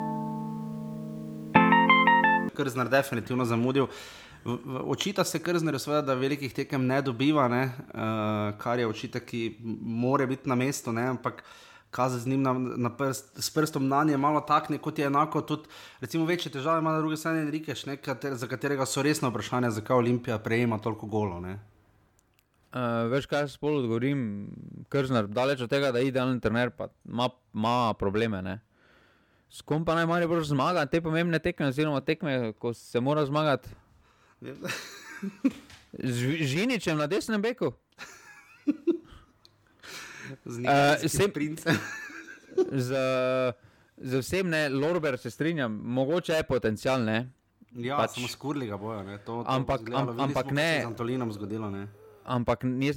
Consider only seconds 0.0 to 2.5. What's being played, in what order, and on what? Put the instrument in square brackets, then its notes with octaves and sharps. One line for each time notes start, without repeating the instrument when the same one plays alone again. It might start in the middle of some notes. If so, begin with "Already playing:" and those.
Already playing: [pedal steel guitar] D#3 A3 C4 A5
F3 A3 C4 A5
A#5
C6
A#5
A5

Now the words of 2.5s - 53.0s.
je Krznar definitivno zamudil. Očita se Krznar, da velikih tekem ne dobiva, ne? Uh, kar je očitek, ki mora biti na mestu, ne? ampak uh, kazati z njim na, na prst, s prstom na nje, malo takne, kot je enako. Tudi, recimo, večje težave ima na drugi strani Enrikeš, kater, za katerega so resno vprašanja, zakaj Olimpija prejema toliko golo. Uh, veš, kaj jaz spolu odgovorim, krznar, daleč od tega, da je idealen trener, pa ima, probleme. Ne? S kom pa naj bolj zmaga, te pomembne tekme, oziroma tekme, ko se mora zmagati. Z Žiničem na desnem beku z nekim uh, princem. z, z vsem, ne, Lorber se strinjam, mogoče je potencial. Ne? Ja, pač, smo skurili ga bojo. Ne? To, to ampak am, ampak ne. Z Antolinom zgodilo. Ne? Ampak jaz